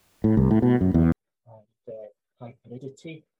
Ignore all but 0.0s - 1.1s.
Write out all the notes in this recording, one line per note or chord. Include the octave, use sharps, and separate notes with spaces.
A2
C2
A2
B2
F#2
E2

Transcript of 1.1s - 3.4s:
and uh, hybridity?